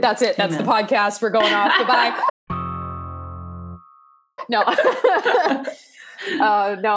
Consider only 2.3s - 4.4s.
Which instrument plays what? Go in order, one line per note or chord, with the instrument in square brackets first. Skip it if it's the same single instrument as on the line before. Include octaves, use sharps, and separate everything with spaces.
[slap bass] F2 C3 F3 [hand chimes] C#6 D#6 E6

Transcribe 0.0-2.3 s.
That's it. That's the podcast. We're going off. Goodbye.